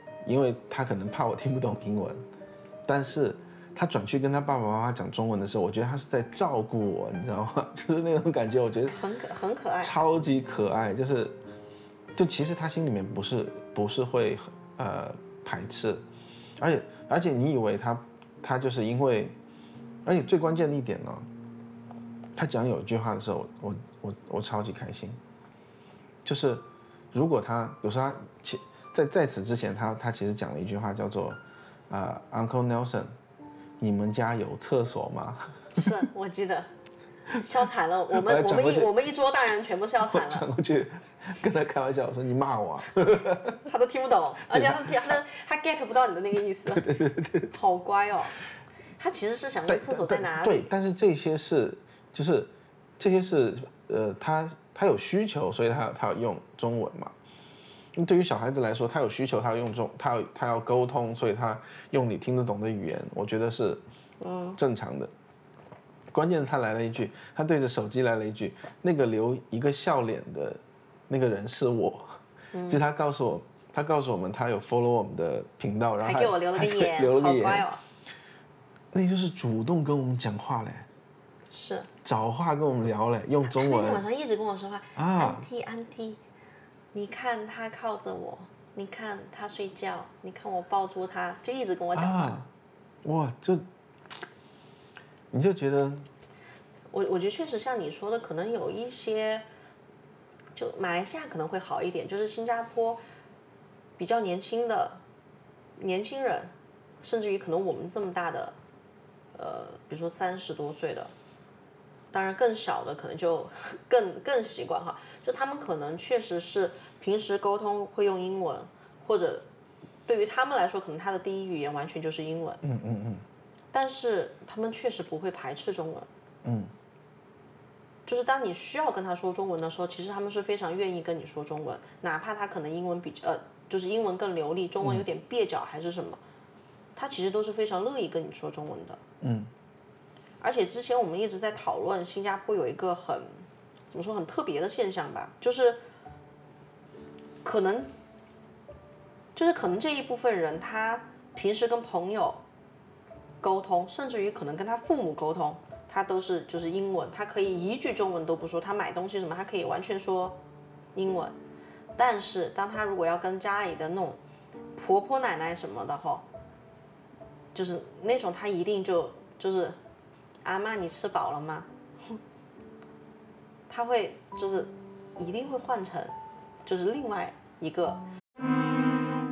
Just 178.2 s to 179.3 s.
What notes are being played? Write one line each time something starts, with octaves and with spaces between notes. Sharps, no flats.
D#3 B3 C4